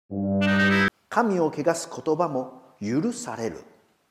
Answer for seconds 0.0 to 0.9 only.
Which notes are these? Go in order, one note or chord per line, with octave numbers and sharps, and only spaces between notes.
G2
D4
D#4
D#4
E4